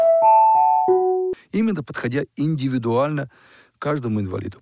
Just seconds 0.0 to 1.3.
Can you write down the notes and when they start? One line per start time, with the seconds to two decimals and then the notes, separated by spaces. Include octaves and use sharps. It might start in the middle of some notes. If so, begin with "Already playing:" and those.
Already playing: E5
0.22 A5
0.55 F#5
0.88 F#4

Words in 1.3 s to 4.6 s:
именно подходя индивидуально каждому инвалиду.